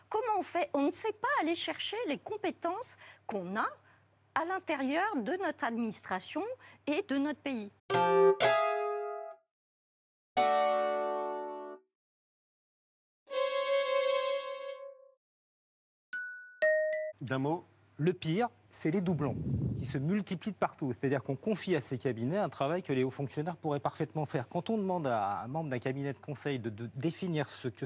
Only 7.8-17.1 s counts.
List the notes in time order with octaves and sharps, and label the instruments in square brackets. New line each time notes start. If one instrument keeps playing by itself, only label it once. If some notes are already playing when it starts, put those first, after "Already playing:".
[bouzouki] F3 G4
G#4 B4 E5 F5
A3 D4 F#4
[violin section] C5 C#5
[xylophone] F#6
D#5
B6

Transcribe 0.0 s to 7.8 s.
Comment on fait? On ne sait pas aller chercher les compétences qu'on a à l'intérieur de notre administration et de notre pays.